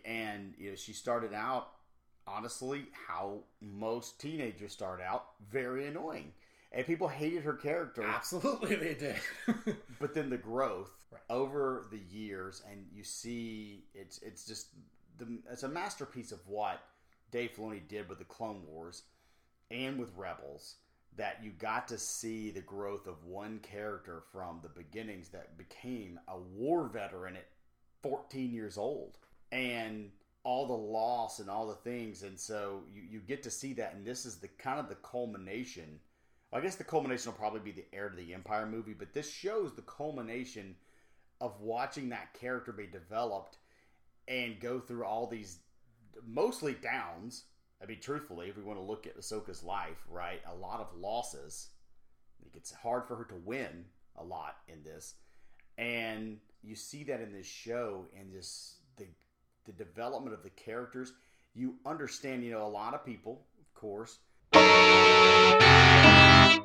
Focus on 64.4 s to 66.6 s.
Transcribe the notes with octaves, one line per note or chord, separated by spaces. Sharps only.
F#3 D#4 A4 A#4 C#5 A#5
B1 F2 C3 C4 F#4 A6
G#2 D#4 E4